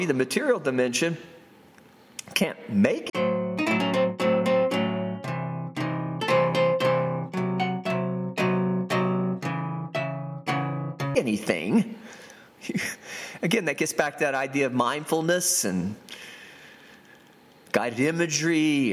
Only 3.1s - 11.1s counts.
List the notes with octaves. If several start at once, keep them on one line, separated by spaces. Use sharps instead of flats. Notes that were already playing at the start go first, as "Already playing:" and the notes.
A2 F#3 C5
D#4
A2 F#3 E4
C#4
C4
A2 F#3 C4
C4
A2 F#3 C#4
C3 E3
C3 E3 D#4
A4
C3 E3 C5
C5
C3 E3 C5
C3 F#3
F#5
C3 F#3 E5
C3 F#3 D#5
C3 F#3 D#5
C#3 E3
C#3 E3 E5
C#3 E3 F#5
C#3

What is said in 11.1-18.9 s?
anything. Again, that gets back to that idea of mindfulness and guided imagery